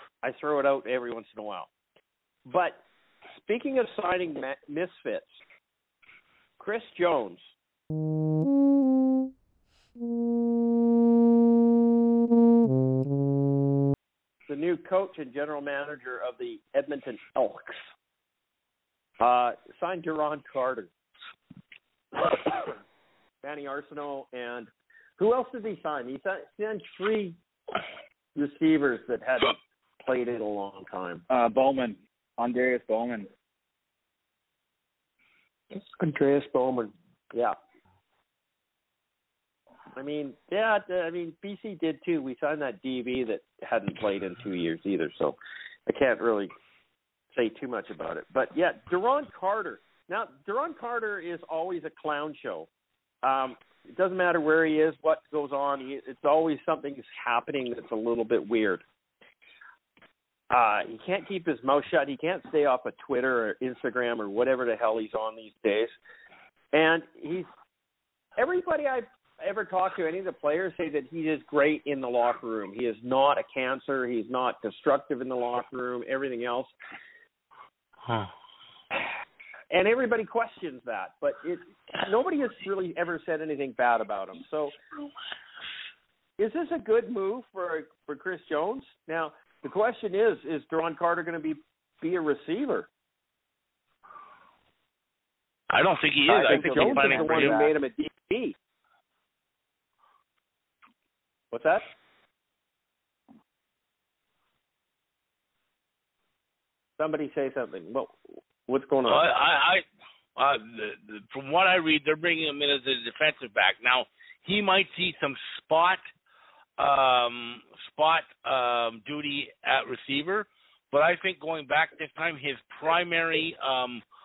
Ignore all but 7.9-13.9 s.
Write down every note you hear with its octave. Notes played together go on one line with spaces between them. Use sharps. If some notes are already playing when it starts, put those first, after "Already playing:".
Already playing: D#3
C#4
C4
A#3
A#3
C3
C#3